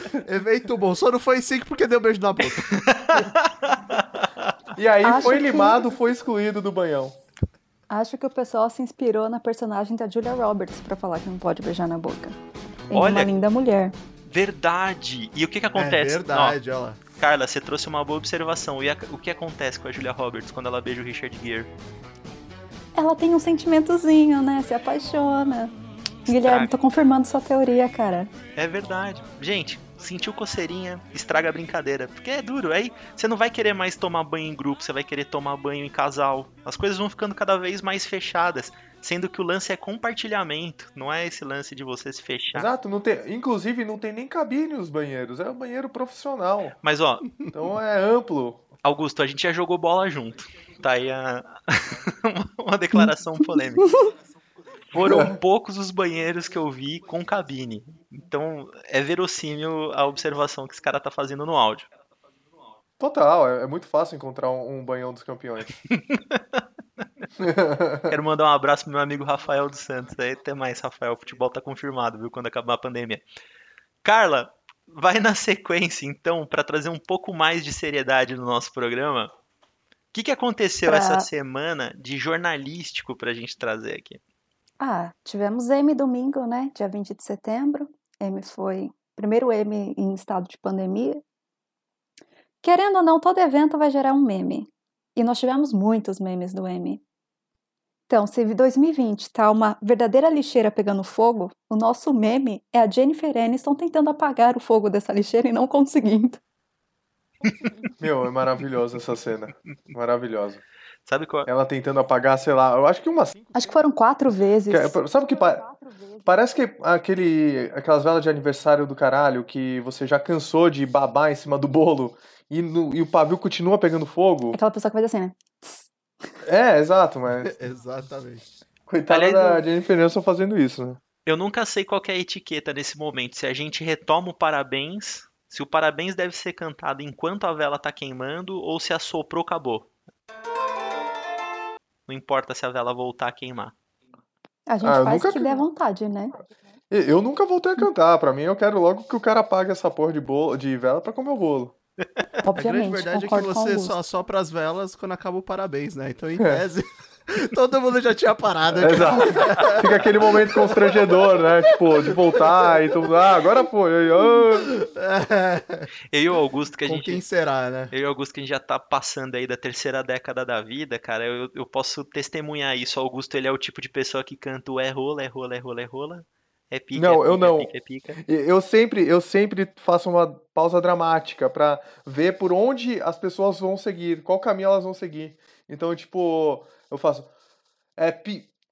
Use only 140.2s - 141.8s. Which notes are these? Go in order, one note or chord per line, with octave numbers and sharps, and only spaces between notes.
A3
A3 A#4
C5
A3
B4
G4 A4
D4 A#4
D4
A4
F4
F4 A4
A4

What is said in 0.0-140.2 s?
Evento bom. Só não foi cinco porque deu beijo na boca. E aí Acho foi limado, que... foi excluído do banhão. Acho que o pessoal se inspirou na personagem da Julia Roberts para falar que não pode beijar na boca. Em Olha, uma linda mulher. Verdade! E o que que É acontece? verdade, olha lá. Carla, você trouxe uma boa observação. E a- o que acontece com a Julia Roberts quando ela beija o Richard Gere? Ela tem um sentimentozinho, né? Se apaixona. Guilherme, tô confirmando sua teoria, cara. É verdade. Gente, sentiu coceirinha, estraga a brincadeira. Porque é duro. Aí você não vai querer mais tomar banho em grupo, você vai querer tomar banho em casal. As coisas vão ficando cada vez mais fechadas. Sendo que o lance é compartilhamento, não é esse lance de você se fechar. Exato, não tem, inclusive não tem nem cabine os banheiros, é um banheiro profissional. Mas ó, Então é amplo. Augusto, a gente já jogou bola junto. Tá aí a... uma declaração polêmica. Foram poucos os banheiros que eu vi com cabine. Então é verossímil a observação que esse cara tá fazendo no áudio. Total, é, é muito fácil encontrar um, um banhão dos campeões. Quero mandar um abraço pro meu amigo Rafael dos Santos. Aí, até mais, Rafael. O futebol tá confirmado, viu? Quando acabar a pandemia. Carla, vai na sequência, então, para trazer um pouco mais de seriedade no nosso programa. O que, que aconteceu Pra- essa semana de jornalístico pra gente trazer aqui? Ah, tivemos M domingo, né? Dia 20 de setembro. M foi primeiro M em estado de pandemia. Querendo ou não, todo evento vai gerar um meme. E nós tivemos muitos memes do M. Então, se 2020 tá uma verdadeira lixeira pegando fogo, o nosso meme é a Jennifer Aniston tentando apagar o fogo dessa lixeira e não conseguindo. Meu, é maravilhosa essa cena. Maravilhosa. Sabe qual? Ela tentando apagar, sei lá, eu acho que umas. Acho que foram quatro vezes. Sabe o que pa- parece que aquele, aquelas velas de aniversário do caralho que você já cansou de babar em cima do bolo e, no- e o pavio continua pegando fogo? Aquela pessoa que faz assim, né? É, exato, mas. Exatamente. Coitada Aliás, da eu- Jennifer Aniston fazendo isso, né? Eu nunca sei qual que é a etiqueta nesse momento. Se a gente retoma o parabéns, se o parabéns deve ser cantado enquanto a vela tá queimando ou se assoprou, acabou.